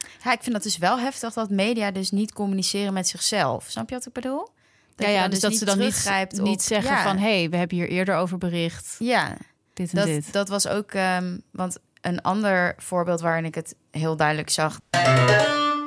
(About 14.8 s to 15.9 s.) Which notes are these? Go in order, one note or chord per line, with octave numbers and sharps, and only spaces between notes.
F3
C3
B2
G#3
D4